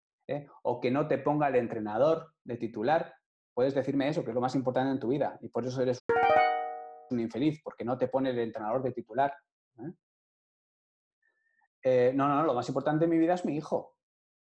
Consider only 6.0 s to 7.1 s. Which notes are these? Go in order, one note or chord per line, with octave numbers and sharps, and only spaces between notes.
A#4
F#5
G5
D#5
F#5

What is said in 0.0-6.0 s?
¿eh? O que no te ponga el entrenador de titular. Puedes decirme eso, que es lo más importante en tu vida, y por eso eres